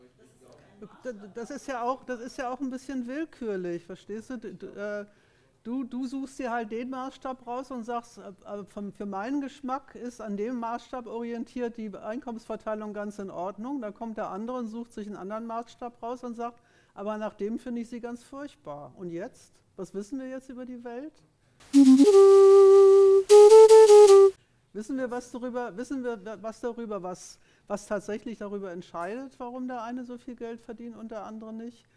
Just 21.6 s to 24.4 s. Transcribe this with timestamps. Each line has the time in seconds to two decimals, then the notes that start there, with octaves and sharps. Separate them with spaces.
21.74 C#4
21.85 C4
21.98 C#4
22.05 G#4
22.12 G4
23.30 G#4
23.50 A4
23.69 A4
23.88 G#4
24.08 G4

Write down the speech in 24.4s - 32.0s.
Wissen wir was darüber, wissen wir was darüber, was, was tatsächlich darüber entscheidet, warum der eine so viel Geld verdient und der andere nicht?